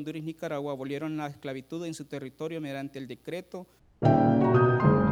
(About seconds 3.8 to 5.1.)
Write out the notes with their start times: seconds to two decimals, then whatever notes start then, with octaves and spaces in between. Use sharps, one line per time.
4.02 D#1 A#2 C#3 D#4 E5 G5
4.41 F#4 A#5
4.53 B2 D#6 G6
4.80 F#1 G#3 C6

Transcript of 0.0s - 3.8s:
Honduras y Nicaragua abolieron la esclavitud en su territorio mediante el decreto